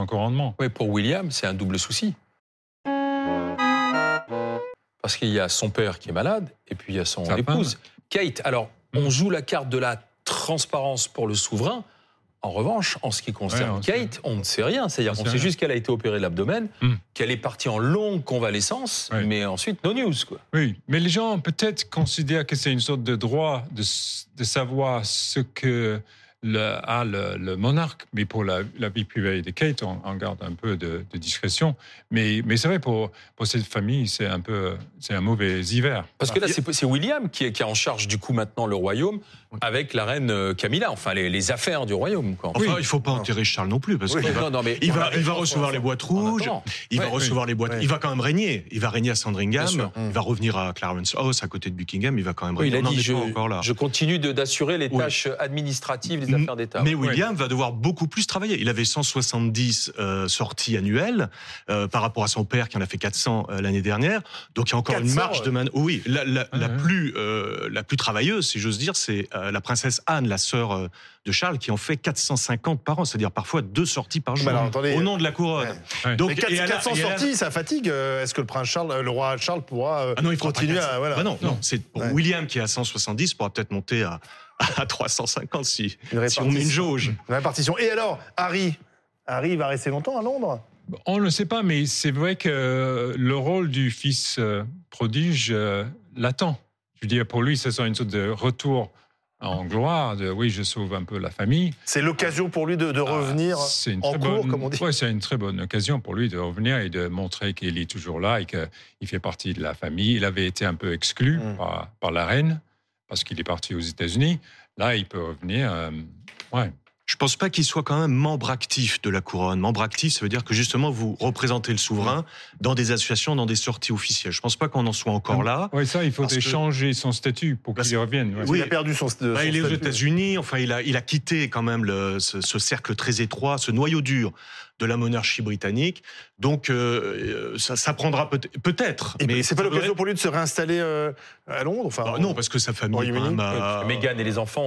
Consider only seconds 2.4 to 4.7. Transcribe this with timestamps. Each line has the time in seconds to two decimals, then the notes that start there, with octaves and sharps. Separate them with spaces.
2.85 C#4
3.25 F2
3.58 C4 G#5 B5 D#6
3.93 D#3 A#4 E5 F6
4.30 A#2 B4